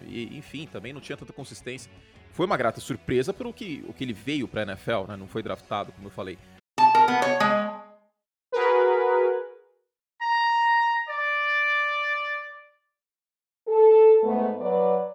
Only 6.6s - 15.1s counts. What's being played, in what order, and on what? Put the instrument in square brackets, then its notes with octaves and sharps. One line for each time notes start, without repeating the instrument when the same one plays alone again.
[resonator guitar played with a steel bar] A5
A#4
B3
C#5
G#3
[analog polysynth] F#4 G#4 A#4 B4
[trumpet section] A#5
D5
[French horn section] A4
G#2 A3 B3
F#3 B4 D5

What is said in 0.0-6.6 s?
E, enfim, também não tinha tanta consistência. Foi uma grata surpresa pelo que, o que ele veio pra NFL, né? Não foi draftado, como eu falei.